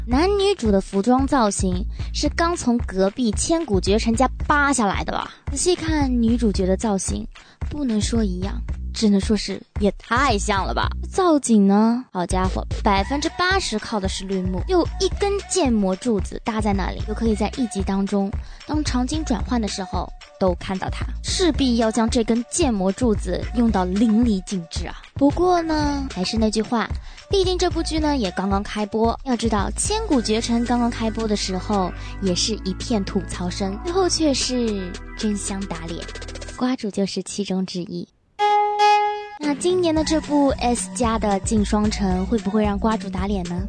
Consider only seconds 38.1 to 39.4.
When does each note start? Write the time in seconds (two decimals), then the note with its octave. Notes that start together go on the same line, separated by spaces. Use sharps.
38.40 G#4
38.80 G#4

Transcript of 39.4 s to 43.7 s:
那今年的这部 S 加的镜双城会不会让瓜主打脸呢？